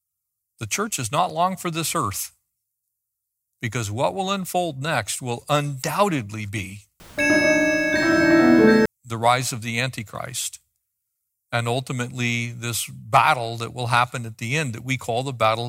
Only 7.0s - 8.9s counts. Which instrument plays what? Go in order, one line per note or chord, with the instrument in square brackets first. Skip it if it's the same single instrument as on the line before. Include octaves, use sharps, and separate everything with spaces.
[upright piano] D4 [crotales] G#6 C#7 E7
[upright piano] D#4
D4
[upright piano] D#4 [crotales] G6 A#6 C#7
[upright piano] E4
D#4
D4
E4
B3
A3
[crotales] G6 A#6 C#7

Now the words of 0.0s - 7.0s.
the church is not long for this earth. Because what will unfold next will undoubtedly be